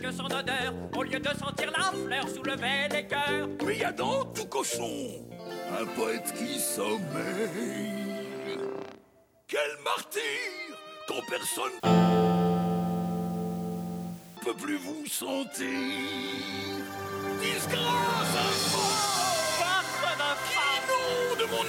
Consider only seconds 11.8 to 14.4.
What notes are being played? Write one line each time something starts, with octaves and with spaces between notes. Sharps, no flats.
F2 A2 A3 A5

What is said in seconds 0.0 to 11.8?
que son odeur, au lieu de sentir la fleur, soulevait les cœurs. Mais y a dans tout cochon un poète qui sommeille. Quel martyr quand personne